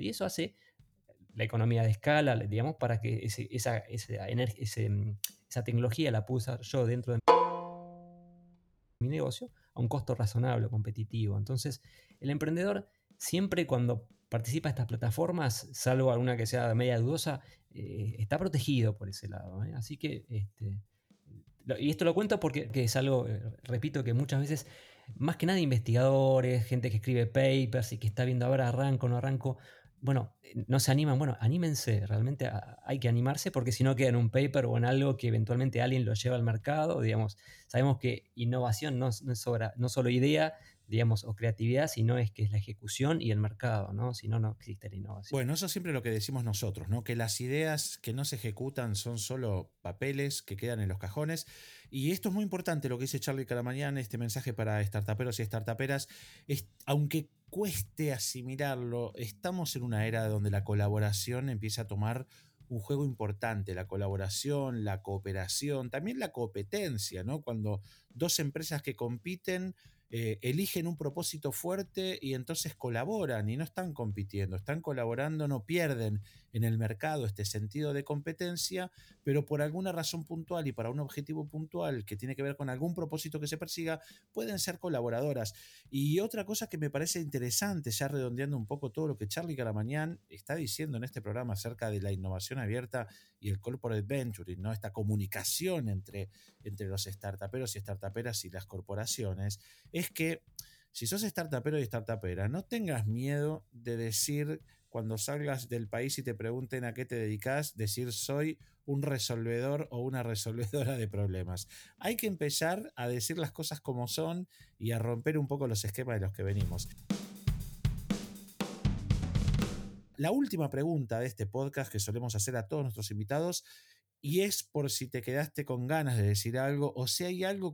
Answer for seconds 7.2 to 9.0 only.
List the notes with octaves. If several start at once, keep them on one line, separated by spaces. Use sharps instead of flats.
F3 B4